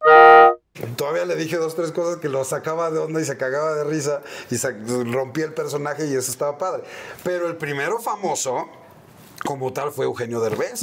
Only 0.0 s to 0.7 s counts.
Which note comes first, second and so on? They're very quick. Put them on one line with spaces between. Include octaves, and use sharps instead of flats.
D#5 A#4 G5 F4